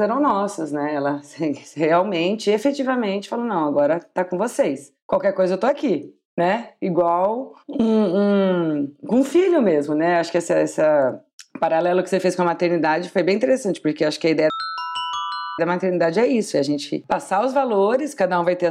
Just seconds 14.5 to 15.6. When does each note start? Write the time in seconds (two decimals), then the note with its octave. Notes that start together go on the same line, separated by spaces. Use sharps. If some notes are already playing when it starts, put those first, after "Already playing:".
Already playing: E6
14.60 F#6
14.78 B5
14.95 B5 F#7
15.13 D6
15.32 F#6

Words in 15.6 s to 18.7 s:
da maternidade é isso, é a gente passar os valores, cada um vai ter a